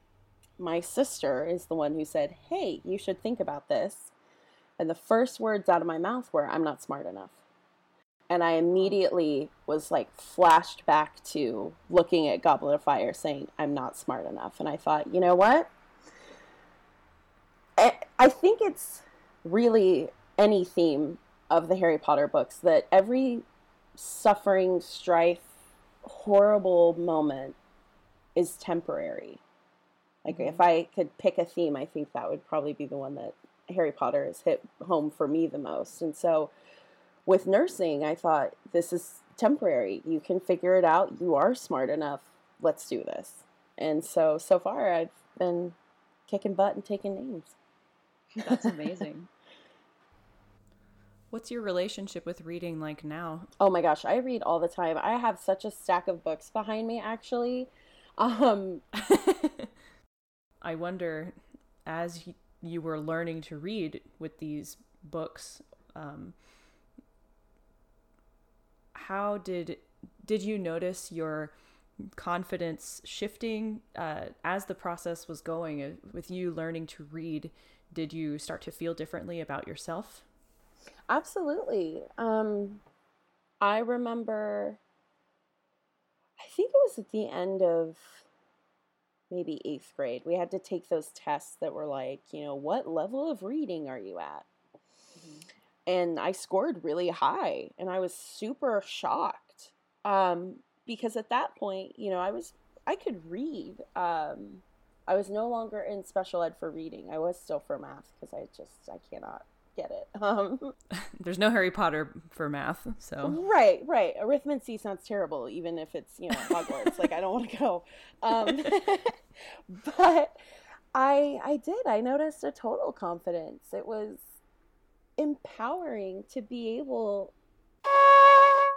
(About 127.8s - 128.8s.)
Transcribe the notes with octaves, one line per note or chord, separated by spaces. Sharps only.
C#5